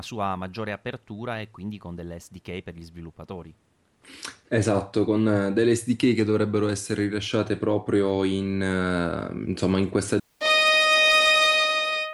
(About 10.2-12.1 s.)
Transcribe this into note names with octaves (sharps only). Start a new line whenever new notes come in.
D#5 D#6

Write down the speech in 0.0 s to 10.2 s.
sua maggiore apertura e quindi con delle SDK per gli sviluppatori. Esatto, con eh, delle SDK che dovrebbero essere rilasciate proprio in, uh, insomma, in questa